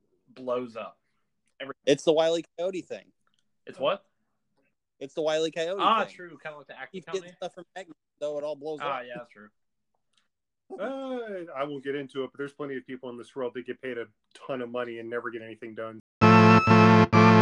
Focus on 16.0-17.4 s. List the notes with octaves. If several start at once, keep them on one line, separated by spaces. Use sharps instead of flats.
A2 F3 A3 E6
A2 F3 A3
A2 F3 A3 D6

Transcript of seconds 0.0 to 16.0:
blows up. It's the Wiley Coyote thing. It's what? It's the Wiley Coyote. Ah, thing. true. Kind of like the acting Keep company. getting stuff from Magma, though it all blows Ah, up. yeah, that's true. Uh, I won't get into it, but there's plenty of people in this world that get paid a ton of money and never get anything done.